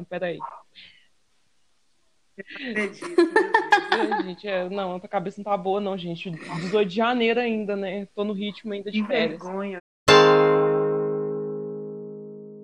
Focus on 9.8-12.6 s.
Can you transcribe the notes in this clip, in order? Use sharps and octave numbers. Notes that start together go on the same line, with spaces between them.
D#3 G#3 C4 F5 A5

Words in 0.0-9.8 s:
peraí. É, gente, é, não, a cabeça não tá boa, não, gente. 18 de janeiro ainda, né? Tô no ritmo ainda de férias. Vergonha,